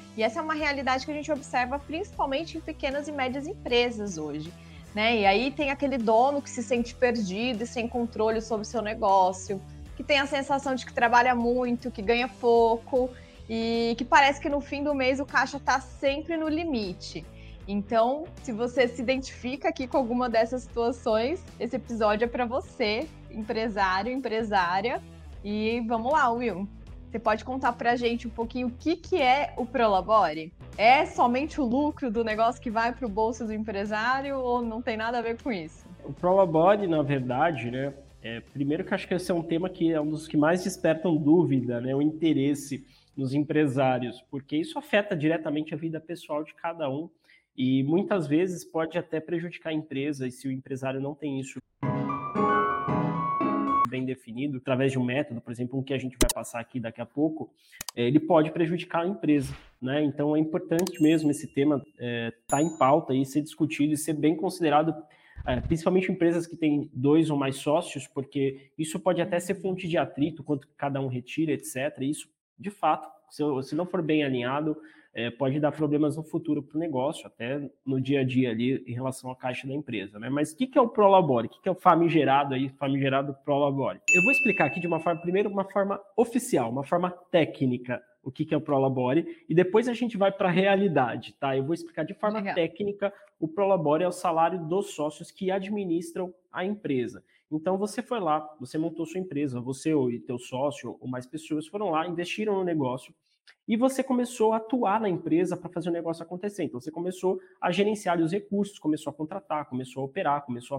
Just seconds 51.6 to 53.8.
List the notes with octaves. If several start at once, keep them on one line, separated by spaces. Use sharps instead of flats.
C#3 G#3 B3 B5
D6
G#3 B3 D4 G#4 C#6
F#6
E6
D6
C#3 E3 G#3 B3 D4 B5
C#6
G#3 C#4 E4
C#6